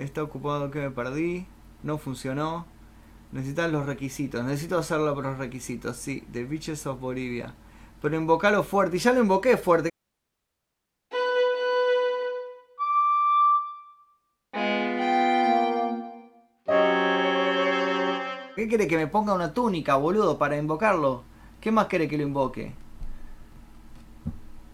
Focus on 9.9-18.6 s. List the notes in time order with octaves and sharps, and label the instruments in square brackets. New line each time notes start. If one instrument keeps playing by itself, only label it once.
[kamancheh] B4
B4
[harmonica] D6
[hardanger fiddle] G#3 [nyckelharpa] B3 F4
[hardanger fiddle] G5
[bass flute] A#3
[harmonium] F#3 C#4 G4 [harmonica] C4 [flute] C#5 [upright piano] D#5